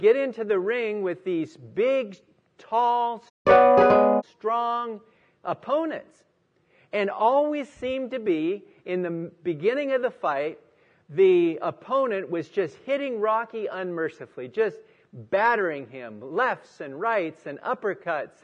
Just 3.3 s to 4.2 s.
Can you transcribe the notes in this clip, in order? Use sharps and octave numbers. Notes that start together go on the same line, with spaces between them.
B3 B4 C#5 D5
G#4 B4
G#3